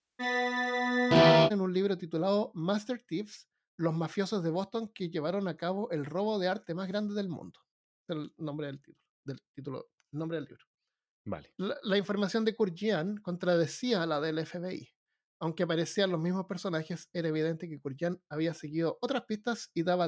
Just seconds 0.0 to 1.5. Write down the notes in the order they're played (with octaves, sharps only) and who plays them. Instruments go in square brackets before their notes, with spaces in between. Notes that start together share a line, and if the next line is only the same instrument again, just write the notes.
[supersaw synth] B3 A6 B6
[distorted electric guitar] D#2 [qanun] E3 G4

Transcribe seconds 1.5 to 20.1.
en un libro titulado Master Thieves, los mafiosos de Boston que llevaron a cabo el robo de arte más grande del mundo. El nombre del título, del título, nombre del libro. Vale. La, la información de Kurgian contradecía a la del FBI. Aunque aparecían los mismos personajes, era evidente que Kurgian había seguido otras pistas y daba